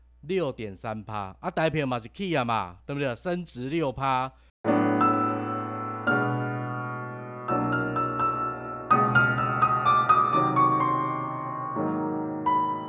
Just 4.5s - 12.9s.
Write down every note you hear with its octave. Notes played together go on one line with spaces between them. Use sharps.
A2 F#3 B3 D4
E6
B2 G#3 B3 D4 F6
C2 B2 F#3 A#3 D4 E6
F6
E6
E6
C#2 B2 G#3 D#6
F6
E6
D#6
D6
D#6
C3 D#3 F#3 D6
C#6
C6
G#2 D#3 F#3 A#3
B5